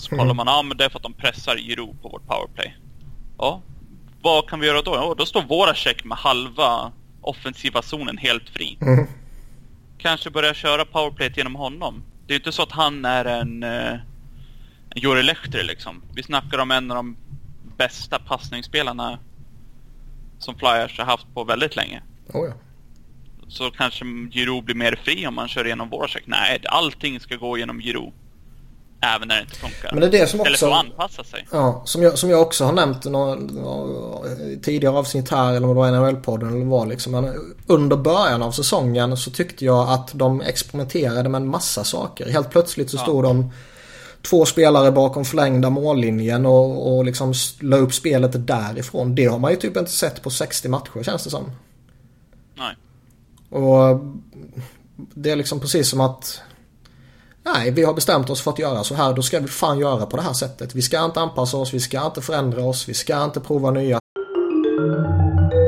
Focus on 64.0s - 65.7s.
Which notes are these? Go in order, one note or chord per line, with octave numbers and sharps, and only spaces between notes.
G4
F4
D#4
A4
D#3
E3
F#2
F2
E3
B4